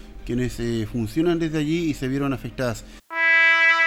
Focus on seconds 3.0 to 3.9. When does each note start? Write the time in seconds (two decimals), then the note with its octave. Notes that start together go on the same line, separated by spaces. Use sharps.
3.12 E4